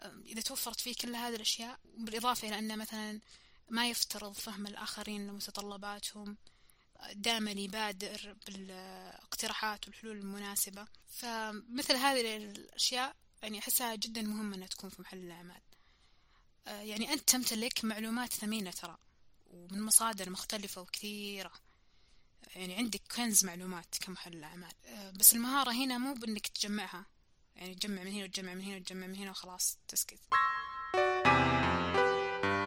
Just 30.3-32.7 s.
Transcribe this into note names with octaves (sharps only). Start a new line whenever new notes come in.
C6 C#6 E6 G#6 A#6
F#4 D5
E2 C3 G#5 D6 B6 D#7
F2
G4 B4
G2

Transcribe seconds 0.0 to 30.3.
إذا توفرت فيه كل هذه الأشياء بالإضافة إلى أنه مثلا ما يفترض فهم الآخرين لمتطلباتهم دائما يبادر بالاقتراحات والحلول المناسبة. فمثل هذه الأشياء يعني أحسها جدا مهمة أنها تكون في محل الأعمال. آه، يعني أنت تمتلك معلومات ثمينة ترى ومن مصادر مختلفة وكثيرة. يعني عندك كنز معلومات كمحلل أعمال بس المهارة هنا مو بأنك تجمعها. يعني تجمع من هنا وتجمع من هنا وتجمع من هنا وخلاص تسكت.